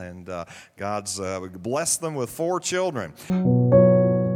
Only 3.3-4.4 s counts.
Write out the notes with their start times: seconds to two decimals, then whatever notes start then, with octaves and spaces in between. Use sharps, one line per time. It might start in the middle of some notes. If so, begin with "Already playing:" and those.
Already playing: F#3
3.45 B2
3.72 F#3 C#5